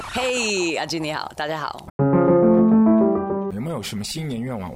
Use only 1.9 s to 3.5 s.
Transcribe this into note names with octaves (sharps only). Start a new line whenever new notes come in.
C#3
F3
F3
A3
A3
A3
E4
G3
G4
G3